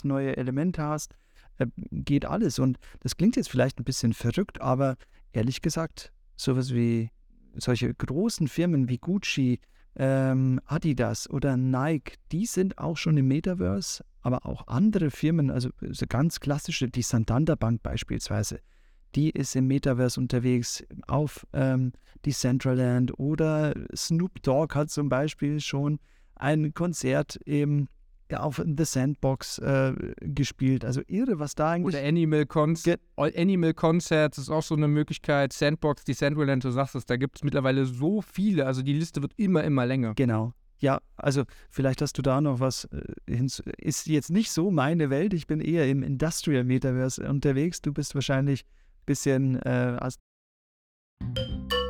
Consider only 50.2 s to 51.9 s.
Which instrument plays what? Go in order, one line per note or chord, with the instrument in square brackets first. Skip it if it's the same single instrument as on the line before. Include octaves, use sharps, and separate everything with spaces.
[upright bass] B2
[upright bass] A#2 [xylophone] C5
[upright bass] C2 C4
[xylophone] B4 C#6 A6